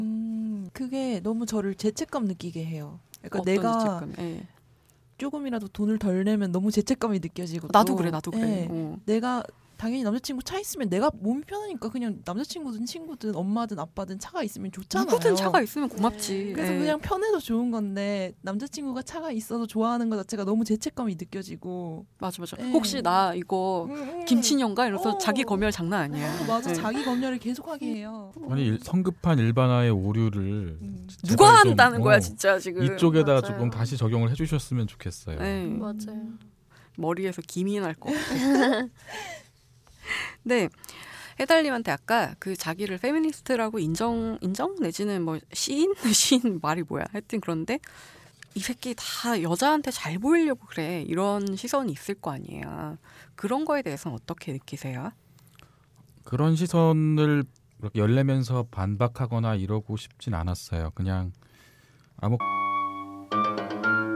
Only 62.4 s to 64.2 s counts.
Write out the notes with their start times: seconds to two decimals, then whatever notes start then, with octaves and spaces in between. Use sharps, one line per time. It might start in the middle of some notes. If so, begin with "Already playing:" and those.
Already playing: G2 C#6
63.31 G#2 D6
63.44 G#2
63.58 G2
63.70 G#2
63.83 A2 F6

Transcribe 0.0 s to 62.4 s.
음, 그게 너무 저를 죄책감 느끼게 해요. 그러니까 내가. 예. 조금이라도 돈을 덜 내면 너무 죄책감이 느껴지고 나도 또, 그래, 나도 그래. 예, 어. 내가 당연히 남자친구 차 있으면 내가 몸이 편하니까 그냥 남자친구든 친구든 엄마든 아빠든 차가 있으면 좋잖아요. 누구든 차가 있으면 고맙지. 그래서 예. 그냥 편해도 좋은 건데 남자친구가 차가 있어도 좋아하는 것 자체가 너무 죄책감이 느껴지고 맞아 맞아. 예. 혹시 나 이거 음, 음. 김친년가 이러면서 어. 자기 검열 장난 아니야. 맞아 예. 자기 검열을 계속하게 해요. 아니 일- 성급한 일반화의 오류를 음. 누가 좀, 한다는 거야 어, 진짜 지금. 이쪽에다 맞아요. 조금 다시 적용을 해주셨으면 좋겠어요. 예. 맞아요. 머리에서 김이 날것 같아. 네. 해달님한테 아까 그 자기를 페미니스트라고 인정 인정 내지는 뭐 시인 시인 말이 뭐야 하여튼 그런데 이 새끼 다 여자한테 잘 보이려고 그래 이런 시선이 있을 거 아니에요. 그런 거에 대해서는 어떻게 느끼세요? 그런 시선을 열내면서 반박하거나 이러고 싶진 않았어요. 그냥 아뭐